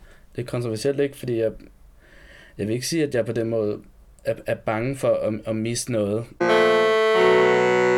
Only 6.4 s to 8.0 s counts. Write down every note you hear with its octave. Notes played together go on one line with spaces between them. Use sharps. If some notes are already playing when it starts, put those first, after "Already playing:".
Already playing: A#2 F3
A3
B2 F#3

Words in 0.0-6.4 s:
lidt kontroversielt, ikke? Fordi jeg, jeg vil ikke sige, at jeg på den måde er, er bange for at, at miste noget.